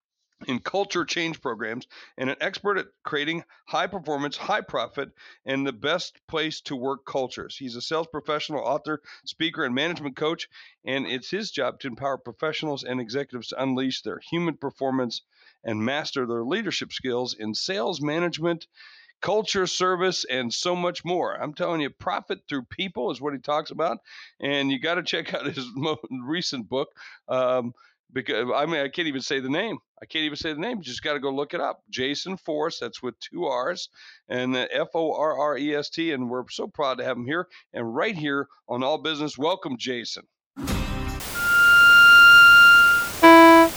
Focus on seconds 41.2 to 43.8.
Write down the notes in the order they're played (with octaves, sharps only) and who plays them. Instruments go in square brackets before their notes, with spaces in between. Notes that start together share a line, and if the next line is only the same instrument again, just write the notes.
[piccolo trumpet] F6
[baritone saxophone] E4